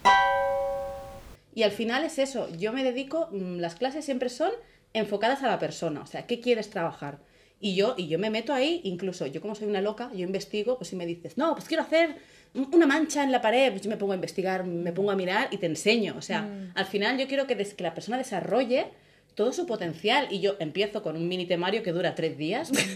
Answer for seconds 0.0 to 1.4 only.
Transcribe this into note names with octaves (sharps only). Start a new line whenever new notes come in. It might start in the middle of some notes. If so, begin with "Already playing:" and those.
C#5 G5 B5